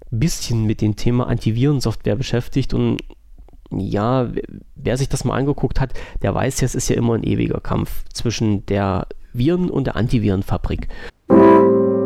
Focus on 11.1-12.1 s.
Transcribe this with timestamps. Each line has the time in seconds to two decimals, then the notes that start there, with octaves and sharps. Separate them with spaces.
11.30 A2 G3 C4 E4 G4 C5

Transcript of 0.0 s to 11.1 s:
bisschen mit dem Thema Antivirensoftware beschäftigt und ja, wer sich das mal angeguckt hat, der weiß ja, es ist ja immer ein ewiger Kampf zwischen der Viren- und der Antivirenfabrik.